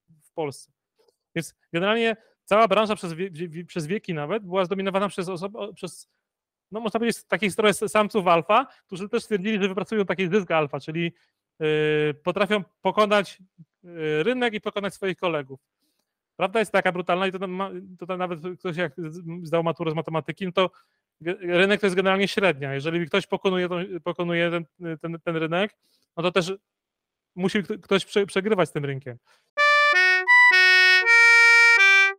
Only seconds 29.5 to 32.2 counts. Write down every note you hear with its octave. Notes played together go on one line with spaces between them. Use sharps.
D5
F#4
B5
F#4
A#4
G4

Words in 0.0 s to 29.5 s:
w Polsce. Więc generalnie cała branża przez, przez wieki nawet była zdominowana przez osoby, przez no można powiedzieć, takich trochę samców alfa, którzy też stwierdzili, że wypracują taki zysk alfa, czyli yy, potrafią pokonać Y, rynek i pokonać swoich kolegów. Prawda jest taka brutalna i to, nawet ktoś jak zdał maturę z matematyki, no to rynek to jest generalnie średnia. Jeżeli ktoś pokonuje, pokonuje ten, ten, ten, rynek, no to też musi ktoś przegrywać z tym rynkiem.